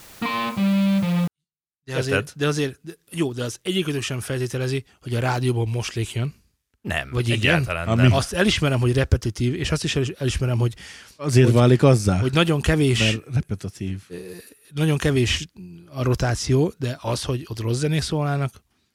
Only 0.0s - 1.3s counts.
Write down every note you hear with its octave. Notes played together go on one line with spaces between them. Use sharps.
A#3 C6
G3
F3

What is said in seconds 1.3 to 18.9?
De azért, Érted? de azért de, jó, de az egyikőtök sem feltételezi, hogy a rádióban moslék jön. Nem, Vagy igen? egyáltalán Ami- nem. Azt elismerem, hogy repetitív, és azt is elis- elismerem, hogy, Azért Hogy- válik azzá, hogy nagyon kevés, mert repetitív. nagyon kevés a rotáció, de az, hogy ott rossz zenék szólnának,